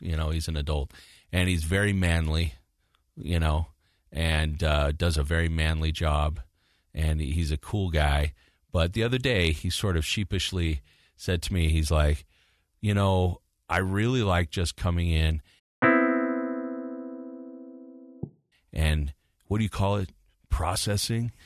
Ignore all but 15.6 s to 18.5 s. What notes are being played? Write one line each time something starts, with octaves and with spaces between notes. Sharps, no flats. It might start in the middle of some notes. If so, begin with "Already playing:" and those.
B3 C4 E4